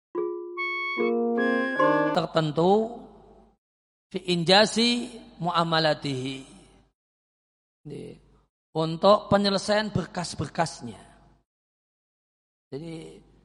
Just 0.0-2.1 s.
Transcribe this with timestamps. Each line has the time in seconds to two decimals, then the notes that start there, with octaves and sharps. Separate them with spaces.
0.15 F4 G#4
0.57 C#6
0.98 A#3 F4 G#4 A#4
1.38 C4 G#4 G#6
1.79 D#3 D4 G4 C5 C6